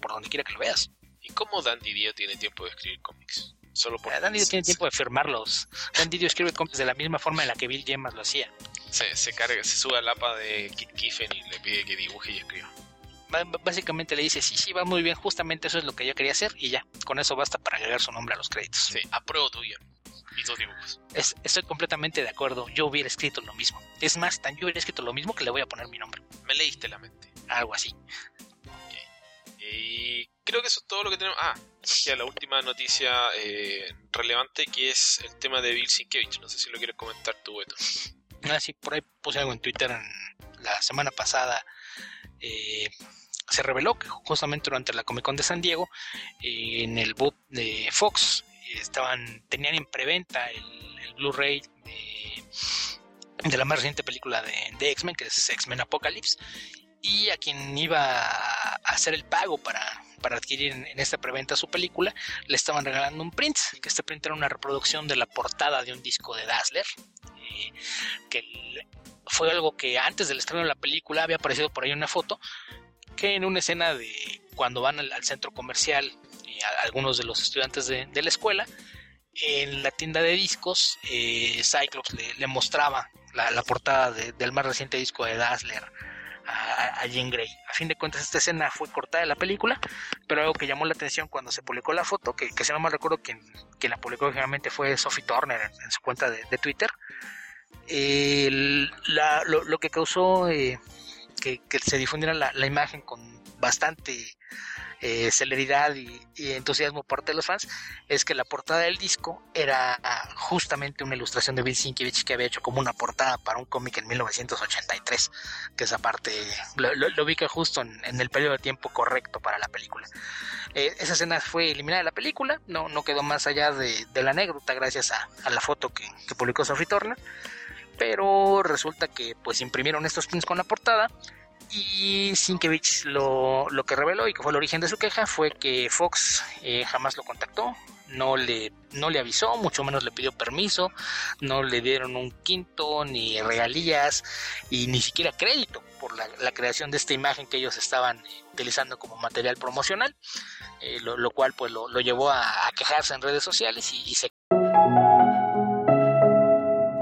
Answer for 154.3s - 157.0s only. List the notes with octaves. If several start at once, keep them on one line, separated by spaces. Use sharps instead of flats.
F#3 E5
G#5
B2
F#5
G#3 F#5
G#3
C#3 E5
G#3 E5